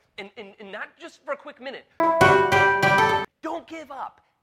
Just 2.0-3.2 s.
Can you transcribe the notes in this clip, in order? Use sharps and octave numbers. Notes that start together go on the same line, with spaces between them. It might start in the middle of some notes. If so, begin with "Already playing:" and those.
Already playing: E4
G3 F#4
G3 G4
G3 G4
A4
A4